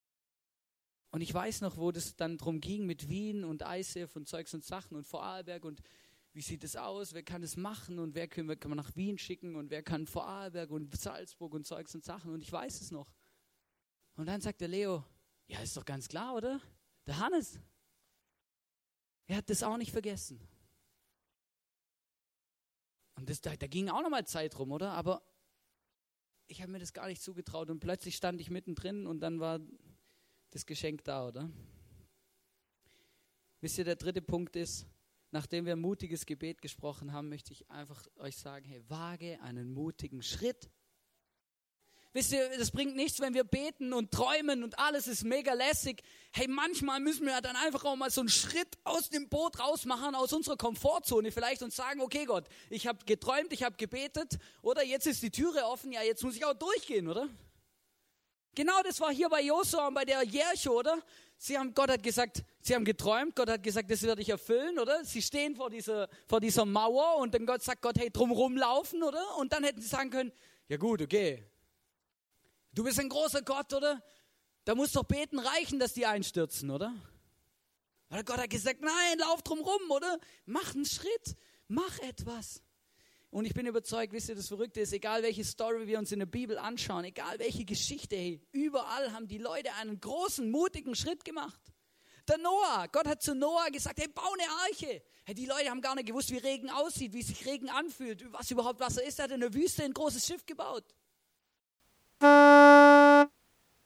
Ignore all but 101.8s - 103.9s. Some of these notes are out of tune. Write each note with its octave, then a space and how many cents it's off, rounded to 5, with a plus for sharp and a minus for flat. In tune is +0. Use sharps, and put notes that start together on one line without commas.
D4 -30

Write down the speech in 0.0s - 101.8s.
Und ich weiß noch, wo das dann drum ging mit Wien und ISF und Zeugs und Sachen und Vorarlberg und wie sieht es aus, wer kann es machen und wer können kann man nach Wien schicken und wer kann Vorarlberg und Salzburg und Zeugs und Sachen und ich weiß es noch. Und dann sagt der Leo, ja, ist doch ganz klar, oder? Der Hannes. Er hat das auch nicht vergessen. Und das, da, da ging auch nochmal Zeit rum, oder? Aber ich habe mir das gar nicht zugetraut und plötzlich stand ich mittendrin und dann war das Geschenk da, oder? Wisst ihr, der dritte Punkt ist, nachdem wir mutiges Gebet gesprochen haben, möchte ich einfach euch sagen, hey, wage einen mutigen Schritt. Wisst ihr, das bringt nichts, wenn wir beten und träumen und alles ist mega lässig. Hey, manchmal müssen wir dann einfach auch mal so einen Schritt aus dem Boot rausmachen, aus unserer Komfortzone vielleicht und sagen, okay Gott, ich habe geträumt, ich habe gebetet oder jetzt ist die Türe offen, ja, jetzt muss ich auch durchgehen, oder? Genau das war hier bei Josua und bei der Jericho, oder? Sie haben, Gott hat gesagt, sie haben geträumt, Gott hat gesagt, das werde ich erfüllen, oder? Sie stehen vor dieser, vor dieser Mauer und dann Gott sagt Gott, hey, drumrum laufen, oder? Und dann hätten sie sagen können, ja gut, okay. Du bist ein großer Gott, oder? Da muss doch beten reichen, dass die einstürzen, oder? Aber Gott hat gesagt, nein, lauf drumrum, oder? Mach einen Schritt, mach etwas. Und ich bin überzeugt, wisst ihr, das Verrückte ist, egal welche Story wir uns in der Bibel anschauen, egal welche Geschichte, hey, überall haben die Leute einen großen, mutigen Schritt gemacht. Der Noah, Gott hat zu Noah gesagt, hey, bau eine Arche. Hey, die Leute haben gar nicht gewusst, wie Regen aussieht, wie sich Regen anfühlt, was überhaupt Wasser ist. Er hat in der Wüste ein großes Schiff gebaut.